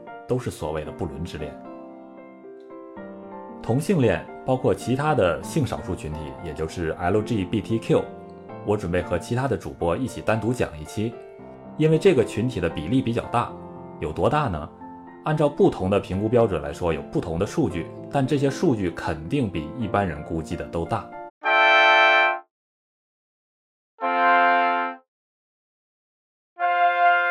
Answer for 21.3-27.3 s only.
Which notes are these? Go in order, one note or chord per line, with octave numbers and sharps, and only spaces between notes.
D4 F4 A4 E5 G5
C4 F4 A4 C5 F5
F4 C5 F5